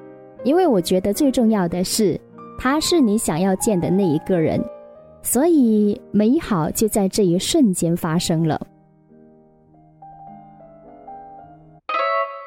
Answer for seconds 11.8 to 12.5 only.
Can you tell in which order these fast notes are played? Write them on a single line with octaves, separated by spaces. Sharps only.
D#5 E5 C#5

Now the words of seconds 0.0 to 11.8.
因为我觉得最重要的是，他是你想要见的那一个人，所以美好就在这一瞬间发生了。